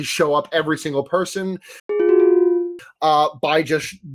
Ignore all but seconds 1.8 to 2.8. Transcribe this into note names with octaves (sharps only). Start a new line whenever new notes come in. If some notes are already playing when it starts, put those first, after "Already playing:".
G#4
F4
F#4
F4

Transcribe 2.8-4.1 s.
uh, by just